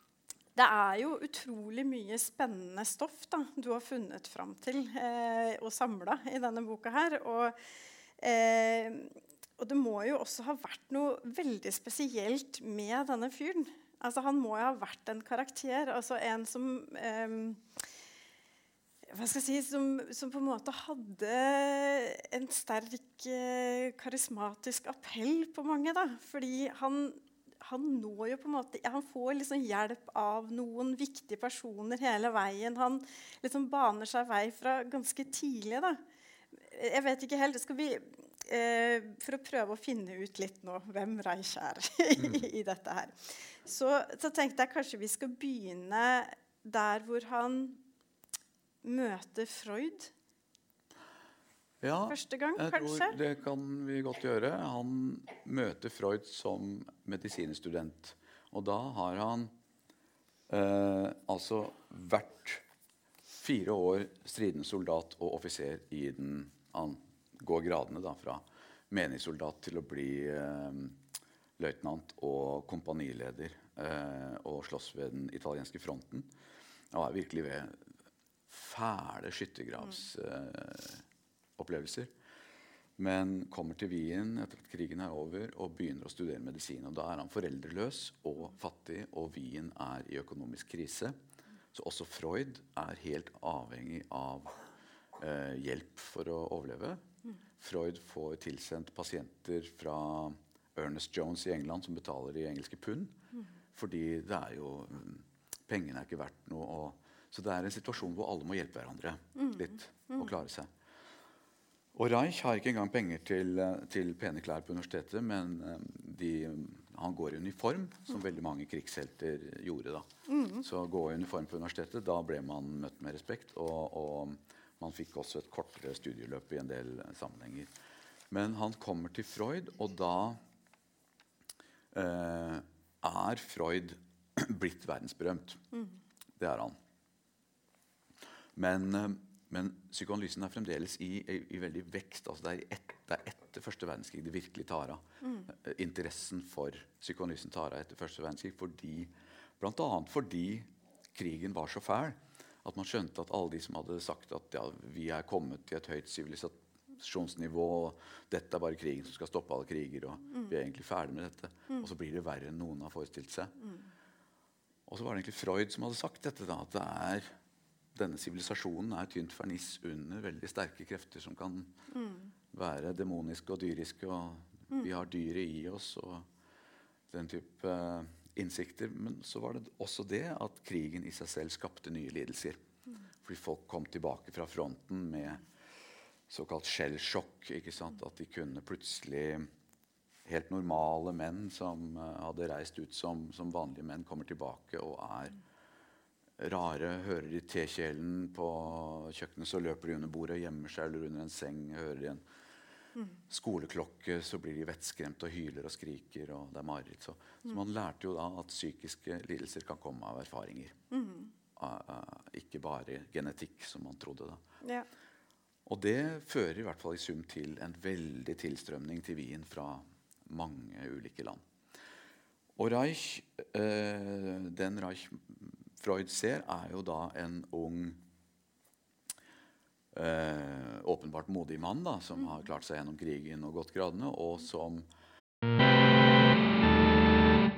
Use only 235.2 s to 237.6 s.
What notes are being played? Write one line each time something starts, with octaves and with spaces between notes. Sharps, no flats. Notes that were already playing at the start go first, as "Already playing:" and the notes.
A#2
C3 G3 A3 B4 G5
D#2 A4